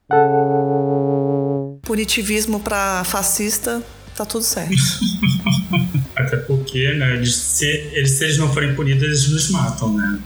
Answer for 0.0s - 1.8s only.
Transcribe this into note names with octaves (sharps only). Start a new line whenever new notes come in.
C#3 A4 F#5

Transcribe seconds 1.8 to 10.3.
Punitivismo para fascista tá tudo certo. Até porque, né, eles, se, eles, se eles não forem punidos, eles nos matam, né?